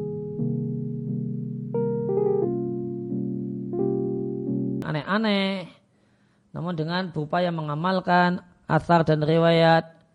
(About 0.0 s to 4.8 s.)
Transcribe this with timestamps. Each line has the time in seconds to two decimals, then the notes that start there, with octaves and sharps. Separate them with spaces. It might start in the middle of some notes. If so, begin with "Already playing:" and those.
Already playing: C3 D#3 G3 A#3 G#4
0.39 C3 D#3 G3 A#3
1.06 C3 D#3 G3 A#3
1.74 C3 D#3 G3 A#3 A#4
2.09 G4
2.17 G#4
2.26 G4
2.42 C3 G3 A#3 C#4 F4
3.10 C3 G3 A#3 C#4
3.73 F4
3.78 C3 G3 A#3 C#4 G4
4.47 C3 G3 A#3 C#4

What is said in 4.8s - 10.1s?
yang aneh-aneh, namun dengan berupaya mengamalkan asar dan riwayat